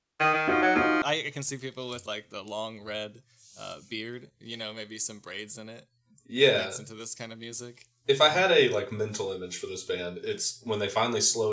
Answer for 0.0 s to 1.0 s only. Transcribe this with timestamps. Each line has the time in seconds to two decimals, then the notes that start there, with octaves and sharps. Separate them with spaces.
0.20 D#3
0.34 D#3
0.48 F3 D#4 F#4
0.62 F#3
0.75 F3 D#4 F#4